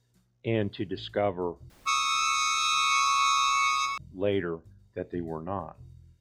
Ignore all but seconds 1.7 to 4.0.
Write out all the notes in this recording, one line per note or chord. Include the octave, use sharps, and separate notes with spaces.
C#6 D#6 E6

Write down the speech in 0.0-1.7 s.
and to discover